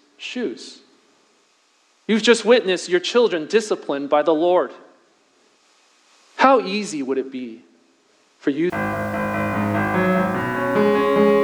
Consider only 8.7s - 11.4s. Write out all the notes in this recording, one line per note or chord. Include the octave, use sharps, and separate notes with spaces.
G#1
G#1
G#1
G#1
G#2
G#1
F#3
G#1
B2
C#4
G#3
C#4
G#3